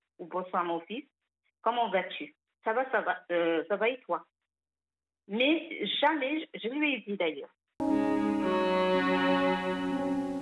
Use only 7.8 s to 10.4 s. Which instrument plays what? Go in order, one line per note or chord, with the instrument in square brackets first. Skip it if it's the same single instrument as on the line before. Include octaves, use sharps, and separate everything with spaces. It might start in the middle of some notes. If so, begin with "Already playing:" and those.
Already playing: [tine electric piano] C#4 D#4
[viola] G#3
F#3
[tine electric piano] C#4
C#4
C#4
C#4
C4
C#4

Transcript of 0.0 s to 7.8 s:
Ou bonsoir, mon fils. Comment vas-tu? Ça va, ça va. euh, ça va et toi? Mais jamais, je lui ai dit d'ailleurs,